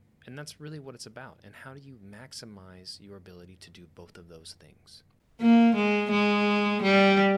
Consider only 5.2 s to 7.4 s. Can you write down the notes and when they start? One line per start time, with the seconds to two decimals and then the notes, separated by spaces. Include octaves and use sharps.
5.41 A#3
5.76 G#3
6.11 G#3
6.82 G3